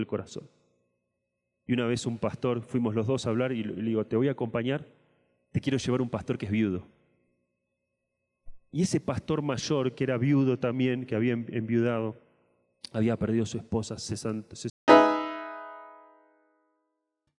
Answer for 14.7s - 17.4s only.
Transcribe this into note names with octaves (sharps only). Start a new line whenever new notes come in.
D#4 G#4 B4 E5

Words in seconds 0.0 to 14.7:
el corazón. Y una vez un pastor, fuimos los dos a hablar y le digo, te voy a acompañar, te quiero llevar un pastor que es viudo. Y ese pastor mayor, que era viudo también, que había enviudado, había perdido a su esposa, se